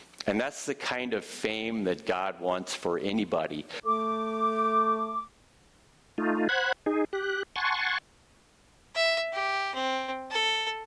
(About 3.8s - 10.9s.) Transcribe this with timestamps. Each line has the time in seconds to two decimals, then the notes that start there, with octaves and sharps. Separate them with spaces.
3.85 A3 D6
6.18 A3 D#4 F4
6.49 C5 F#5 B5 F#6 G#6
6.86 D#4 G#4
7.13 G4 F#6
7.56 F#5 G#5 A5 C6 C#6
8.95 E5
9.33 G4
9.75 C4
10.31 A4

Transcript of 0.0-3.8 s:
And that's the kind of fame that God wants for anybody